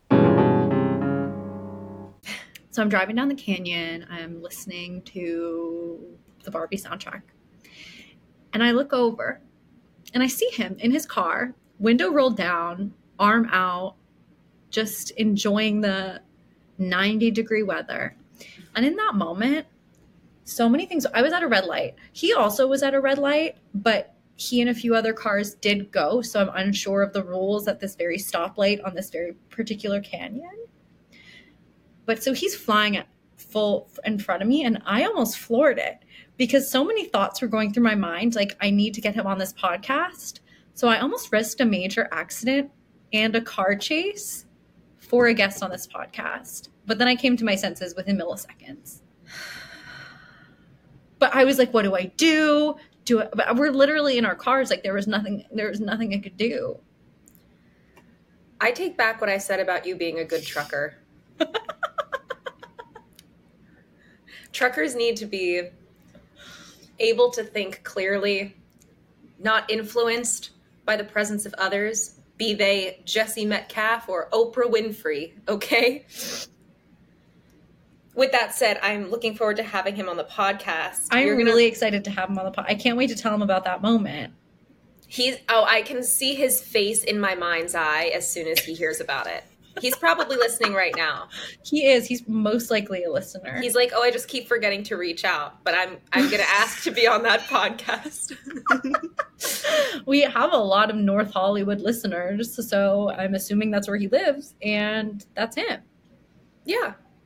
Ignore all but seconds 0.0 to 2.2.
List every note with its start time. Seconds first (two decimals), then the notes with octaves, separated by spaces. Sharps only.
0.10 G2 B2 E3 G#3 C#4
0.24 A#2
0.38 B2
0.71 C3
1.01 C#3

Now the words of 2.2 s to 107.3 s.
So I'm driving down the canyon. I'm listening to the Barbie soundtrack. And I look over and I see him in his car, window rolled down, arm out, just enjoying the 90 degree weather. And in that moment, so many things. I was at a red light. He also was at a red light, but he and a few other cars did go. So I'm unsure of the rules at this very stoplight on this very particular canyon. But so he's flying full in front of me, and I almost floored it because so many thoughts were going through my mind. Like, I need to get him on this podcast. So I almost risked a major accident and a car chase for a guest on this podcast. But then I came to my senses within milliseconds. But I was like, what do I do? Do it? But we're literally in our cars. Like there was nothing. There was nothing I could do. I take back what I said about you being a good trucker. Truckers need to be able to think clearly not influenced by the presence of others, be they Jesse Metcalfe or Oprah Winfrey, okay? With that said, I'm looking forward to having him on the podcast. I'm gonna- really excited to have him on the pod. I can't wait to tell him about that moment. He's oh, I can see his face in my mind's eye as soon as he hears about it. He's probably listening right now. He is. He's most likely a listener. He's like, "Oh, I just keep forgetting to reach out, but I'm I'm going to ask to be on that podcast." we have a lot of North Hollywood listeners, so I'm assuming that's where he lives, and that's him. yeah.